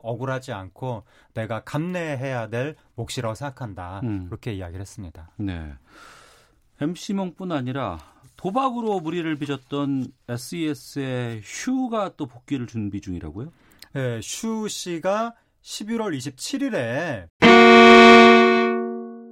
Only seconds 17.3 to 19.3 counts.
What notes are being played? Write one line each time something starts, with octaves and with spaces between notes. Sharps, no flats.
A#3 F#4